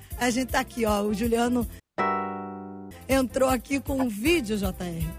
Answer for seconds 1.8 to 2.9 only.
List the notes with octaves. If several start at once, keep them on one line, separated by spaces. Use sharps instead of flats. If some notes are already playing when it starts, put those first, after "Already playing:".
G2 F#4 A#4 E5